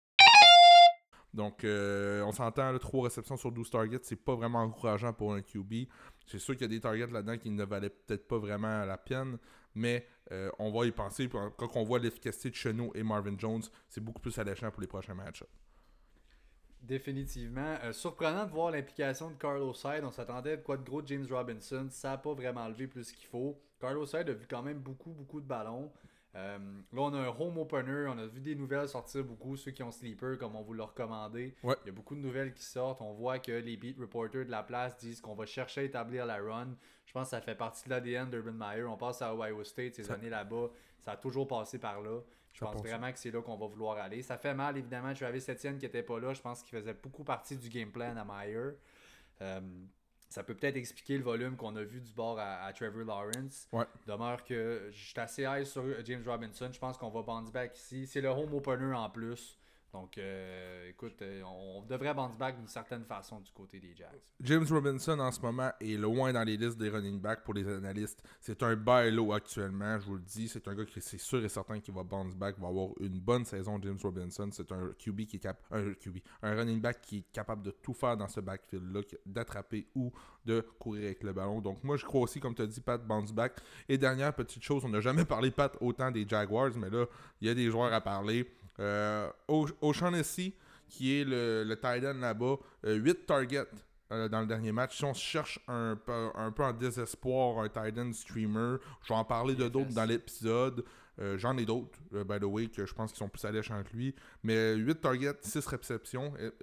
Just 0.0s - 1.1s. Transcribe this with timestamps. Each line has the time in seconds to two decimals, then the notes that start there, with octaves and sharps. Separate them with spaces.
0.20 G5
0.28 A#5
0.35 G#5
0.42 F5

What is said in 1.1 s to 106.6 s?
Donc, euh, on s'entend, là, 3 réceptions sur 12 targets, c'est pas vraiment encourageant pour un QB. C'est sûr qu'il y a des targets là-dedans qui ne valaient peut-être pas vraiment la peine, mais euh, on va y penser. Quand on voit l'efficacité de Chenot et Marvin Jones, c'est beaucoup plus alléchant pour les prochains matchs. Définitivement. Euh, surprenant de voir l'implication de Carlos Hyde. On s'attendait à quoi de gros James Robinson. Ça n'a pas vraiment levé plus qu'il faut. Carlos Hyde a vu quand même beaucoup, beaucoup de ballons. Euh, là, on a un home opener. On a vu des nouvelles sortir beaucoup. Ceux qui ont sleeper, comme on vous l'a recommandé. Ouais. Il y a beaucoup de nouvelles qui sortent. On voit que les beat reporters de la place disent qu'on va chercher à établir la run. Je pense que ça fait partie de l'ADN d'Urban Meyer. On passe à Ohio State, ces Ça- années là-bas. Ça a toujours passé par là. Je Ça pense vraiment que c'est là qu'on va vouloir aller. Ça fait mal, évidemment, Travis Etienne qui était pas là. Je pense qu'il faisait beaucoup partie du game plan à Meyer. Euh, ça peut peut-être expliquer le volume qu'on a vu du bord à, à Trevor Lawrence. Ouais. Demeure que je suis assez high sur James Robinson. Je pense qu'on va bounce back ici. C'est le home opener en plus. Donc, euh, écoute, euh, on devrait bounce back d'une certaine façon du côté des Jags. James Robinson en ce moment est loin dans les listes des running backs pour les analystes. C'est un buy low actuellement, je vous le dis. C'est un gars qui c'est sûr et certain qu'il va bounce back, va avoir une bonne saison. James Robinson, c'est un QB qui est cap un QB, un running back qui est capable de tout faire dans ce backfield là, d'attraper ou de courir avec le ballon. Donc moi je crois aussi, comme tu as dit, Pat bounce back. Et dernière petite chose, on n'a jamais parlé Pat autant des Jaguars, mais là il y a des joueurs à parler. Euh, O'Shaughnessy, qui est le, le tight end là-bas, 8 targets euh, dans le dernier match. Si on cherche un peu, un peu en désespoir un Titan streamer, je vais en parler de d'autres dans l'épisode. Euh, j'en ai d'autres, euh, by the way, que je pense qu'ils sont plus alléchants que lui. Mais 8 targets, 6 réceptions.